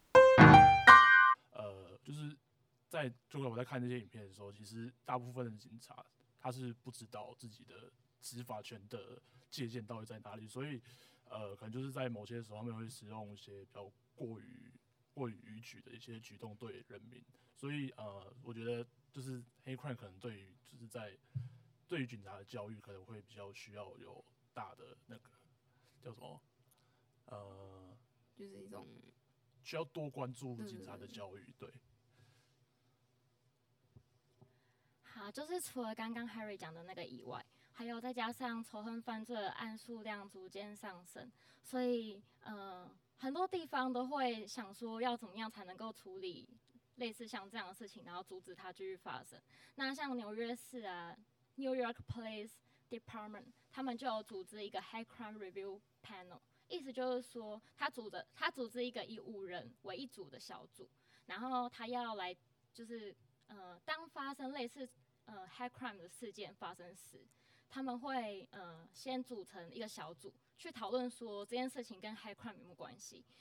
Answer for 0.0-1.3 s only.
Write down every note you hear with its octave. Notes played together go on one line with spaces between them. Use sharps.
C5
D#2 G#2 B2
G5
C6 D6 F#6 G6 A#6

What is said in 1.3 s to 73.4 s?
呃，就是在就我在看这些影片的时候，其实大部分的警察他是不知道自己的执法权的界限到底在哪里，所以呃，可能就是在某些时候他们会使用一些比较过于。过于逾矩的一些举动对人民，所以呃，我觉得 就是黑 crime 可能对于就是在 对于警察的教育可能会比较需要有大的那个叫什么呃，就是一种需要多关注警察的教育，对。好，就是除了刚刚 Harry 讲的那个以外，还有再加上仇恨犯罪的案数量逐渐上升，所以呃。很多地方都会想说要怎么样才能够处理类似像这样的事情，然后阻止它继续发生。那像纽约市啊，New York Police Department，他们就有组织一个 High Crime Review Panel，意思就是说，他组的他组织一个以五人为一组的小组，然后他要来就是呃，当发生类似 呃 High Crime 的事件发生时，他们会呃先组成一个小组。去讨论说这件事情跟 high crime 有没有关系，